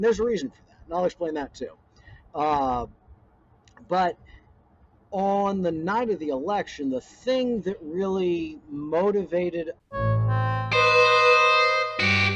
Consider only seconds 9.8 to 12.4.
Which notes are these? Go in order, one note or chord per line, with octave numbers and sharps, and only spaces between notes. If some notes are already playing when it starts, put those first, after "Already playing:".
A1 C#5
C4
B4 C5 D#5
G2 F#4 G4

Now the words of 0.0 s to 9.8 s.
and there's a reason for that, and I'll explain that too. Uh, but on the night of the election, the thing that really motivated